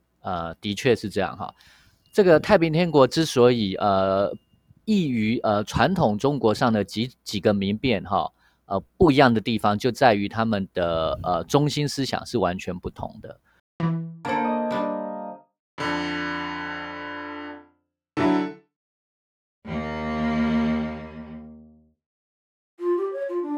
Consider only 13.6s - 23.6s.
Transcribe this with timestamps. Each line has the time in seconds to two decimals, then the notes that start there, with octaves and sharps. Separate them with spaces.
13.80 E3
14.25 D3 A#3 A4 C5 A5
14.45 D#5
14.71 G3 D4
15.78 F2 D3
18.17 D3 F#3 E4 A4
19.65 D#2 A#3
22.79 F4
22.97 G4
23.13 C#5
23.29 F4
23.42 D4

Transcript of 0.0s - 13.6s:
呃，的确是这样哈。这个太平天国之所以呃异于呃传统中国上的几几个民变哈，呃不一样的地方就在于他们的呃中心思想是完全不同的。